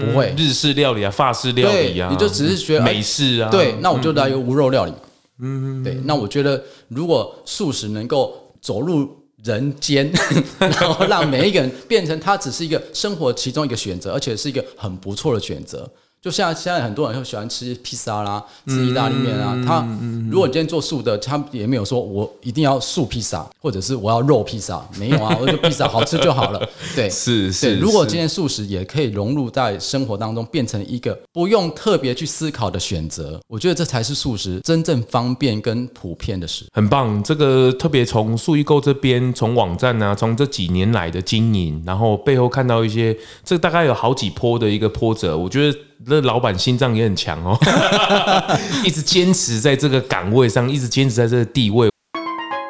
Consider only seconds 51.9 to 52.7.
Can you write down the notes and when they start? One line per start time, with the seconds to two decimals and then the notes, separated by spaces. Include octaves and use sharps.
52.15 E4 C#6
52.26 C6
52.38 A#5
52.51 C#5 G#5 C6